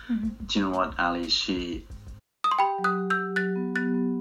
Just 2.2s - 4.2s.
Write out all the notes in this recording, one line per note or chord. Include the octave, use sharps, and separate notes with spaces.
D#6
C6
G4 G5 B5
F#3
D#6 F#6
G4
E6 G6
G4
F#3 F#6 A6
B3
B3 F#6 A6
B3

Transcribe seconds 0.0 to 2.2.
Mm-hmm. Do you know what, Ali? She